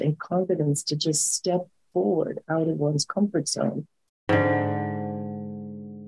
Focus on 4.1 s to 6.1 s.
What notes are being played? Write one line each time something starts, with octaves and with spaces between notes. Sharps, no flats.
G#2 D3